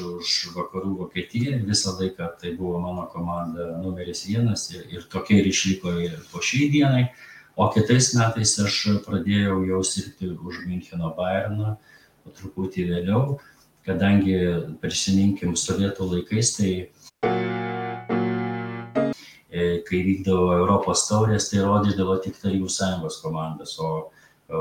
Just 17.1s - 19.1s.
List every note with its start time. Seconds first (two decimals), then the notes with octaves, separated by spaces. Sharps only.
17.23 A#2 F#3 A#3 F#5
18.09 A#2 F#3 A#3
18.95 C#3 A#3 D#5